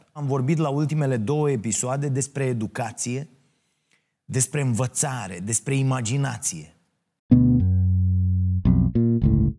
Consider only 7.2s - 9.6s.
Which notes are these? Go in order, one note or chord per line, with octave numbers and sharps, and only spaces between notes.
D2 B2 B3
F#2
B1 F2
A#2
G1 C#2 A2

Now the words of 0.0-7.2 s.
Am vorbit la ultimele două episoade despre educație, despre învățare, despre imaginație